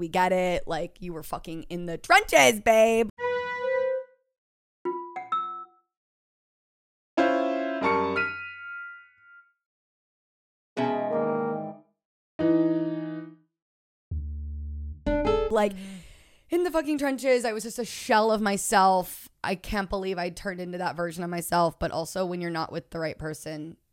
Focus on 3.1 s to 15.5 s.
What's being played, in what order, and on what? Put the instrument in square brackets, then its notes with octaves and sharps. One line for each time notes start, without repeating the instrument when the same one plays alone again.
[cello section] B4
[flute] C5
[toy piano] F4
F#5
E6
[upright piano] C#4 E4 F4 C5
F#2 G3 A#4 A5 C#6 C#7
F6 B6 D#7
[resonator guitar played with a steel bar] B2 C#4 E5 [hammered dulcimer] E3 G#3 D#4 [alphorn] G#4
[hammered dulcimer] G#2 D5 G5 [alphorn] D#3 [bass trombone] A#3
[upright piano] E3 D#4
[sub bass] D2
[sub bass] D#1 [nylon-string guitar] D4
[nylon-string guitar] G#4 A4